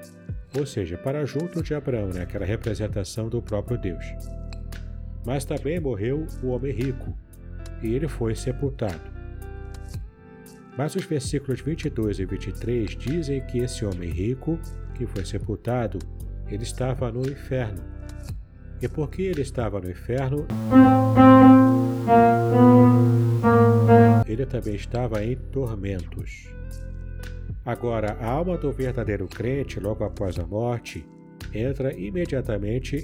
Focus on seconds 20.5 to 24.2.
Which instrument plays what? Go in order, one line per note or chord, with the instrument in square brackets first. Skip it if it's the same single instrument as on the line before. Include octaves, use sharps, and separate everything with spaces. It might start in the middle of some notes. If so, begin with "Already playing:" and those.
Already playing: [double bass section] A2
C4
C4
A#2
A#3
B3
A2 A#3
A#3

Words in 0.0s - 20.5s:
ou seja, para junto de Abraão, né? aquela representação do próprio Deus. Mas também morreu o homem rico, e ele foi sepultado. Mas os versículos 22 e 23 dizem que esse homem rico, que foi sepultado, ele estava no inferno. E porque ele estava no inferno,